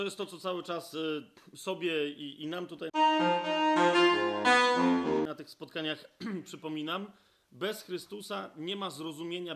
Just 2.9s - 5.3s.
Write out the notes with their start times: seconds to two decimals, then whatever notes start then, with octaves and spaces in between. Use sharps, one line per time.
2.95 D#4
3.20 F3
3.44 D#4
3.76 F3
3.94 F4
4.13 G#2
4.45 B3
4.76 F2
5.04 D#2